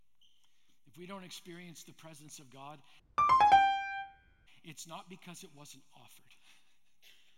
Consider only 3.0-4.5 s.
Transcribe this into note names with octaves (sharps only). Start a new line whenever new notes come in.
D6
C6
G#5
G5